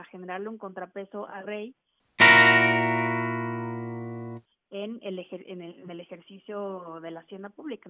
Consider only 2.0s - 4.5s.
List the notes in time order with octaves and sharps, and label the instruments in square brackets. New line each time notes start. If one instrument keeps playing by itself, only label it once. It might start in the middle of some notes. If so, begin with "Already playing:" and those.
[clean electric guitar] A#2 E4 F#4 A#4